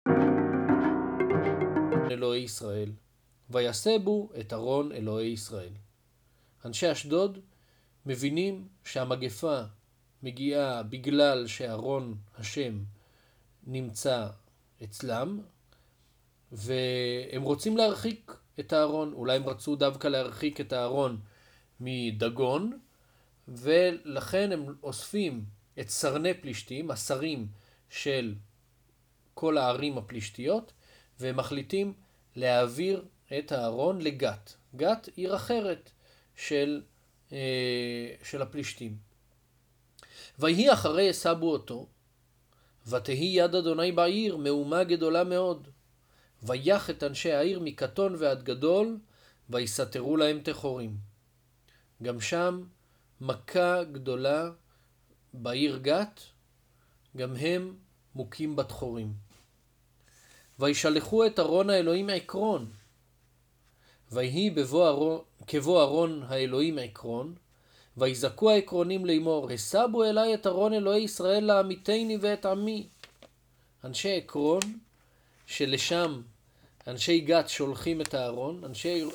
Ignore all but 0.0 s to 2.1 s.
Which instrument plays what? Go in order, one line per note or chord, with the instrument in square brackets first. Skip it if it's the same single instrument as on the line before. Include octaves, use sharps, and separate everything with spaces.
[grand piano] G2 D#3 F#3 A#3 [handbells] C4
[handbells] C4
D4
C4
D4
C4
[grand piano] C2 C3 F#3 [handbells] D4
[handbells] D#4
F#4
[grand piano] G1 G2 D#3 [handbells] G4
[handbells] G4
F#4
D#4
[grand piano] C3 D#3 [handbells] A#4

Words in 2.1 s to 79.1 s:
אלוהי ישראל, ויסבו את ארון אלוהי ישראל. אנשי אשדוד מבינים שהמגפה מגיעה בגלל שארון השם נמצא אצלם, והם רוצים להרחיק את הארון. אולי הם רצו דווקא להרחיק את הארון מדגון, ולכן הם אוספים את סרני פלישתים, השרים של כל הערים הפלישתיות, והם מחליטים להעביר את הארון לגת. גת עיר אחרת של, של הפלישתים. ויהי אחרי יסבו אותו, ותהי יד אדוני בעיר מהומה גדולה מאוד. ויח את אנשי העיר מקטון ועד גדול, ויסתרו להם תחורים. גם שם מכה גדולה בעיר גת, גם הם מוכים בתחורים. וישלחו את ארון האלוהים עקרון. ויהי כבוא ארון האלוהים עקרון, ויזעקו העקרונים לאמור, הסבו אלי את ארון אלוהי ישראל לעמיתני ואת עמי. אנשי עקרון, שלשם אנשי גת שולחים את הארון, אנשי